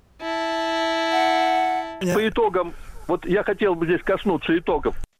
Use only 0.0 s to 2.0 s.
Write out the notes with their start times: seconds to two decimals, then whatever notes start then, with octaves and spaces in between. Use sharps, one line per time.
0.21 E4 A5
1.12 F#5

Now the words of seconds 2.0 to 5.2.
раз по итогам, вот я хотел бы здесь коснуться итогов.